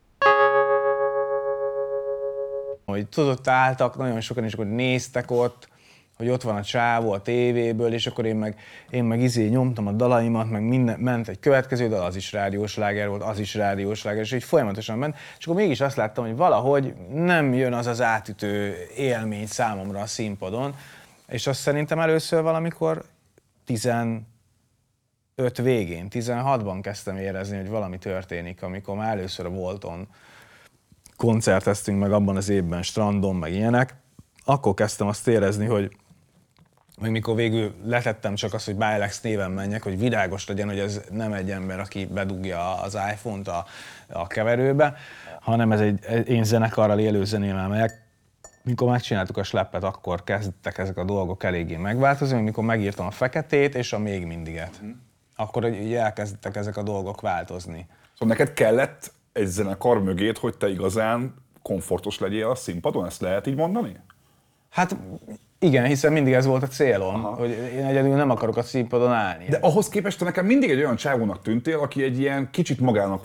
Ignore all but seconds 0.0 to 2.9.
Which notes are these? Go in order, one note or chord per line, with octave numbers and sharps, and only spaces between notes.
G#4 C#5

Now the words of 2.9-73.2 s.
hogy tudod, ott álltak nagyon sokan, és akkor néztek ott, hogy ott van a csávó a tévéből, és akkor én meg, én meg izé nyomtam a dalaimat, meg minden, ment egy következő dal, az is rádiós láger volt, az is rádiós láger, és így folyamatosan ment, és akkor mégis azt láttam, hogy valahogy nem jön az az átütő élmény számomra a színpadon, és azt szerintem először valamikor 10 5 végén, 16-ban kezdtem érezni, hogy valami történik, amikor már először a Volton koncerteztünk meg abban az évben, strandon, meg ilyenek, akkor kezdtem azt érezni, hogy meg mikor végül letettem csak azt, hogy Bilex néven menjek, hogy világos legyen, hogy ez nem egy ember, aki bedugja az iPhone-t a, a keverőbe, hanem ez egy, én zenekarral élő zenével megyek. Mikor megcsináltuk a sleppet, akkor kezdtek ezek a dolgok eléggé megváltozni, mikor megírtam a feketét és a még mindiget. Akkor ugye elkezdtek ezek a dolgok változni. Szóval neked kellett egy zenekar mögét, hogy te igazán komfortos legyél a színpadon? Ezt lehet így mondani? Hát igen, hiszen mindig ez volt a célom, Aha. hogy én egyedül nem akarok a színpadon állni. De ahhoz képest te nekem mindig egy olyan csávónak tűntél, aki egy ilyen kicsit magának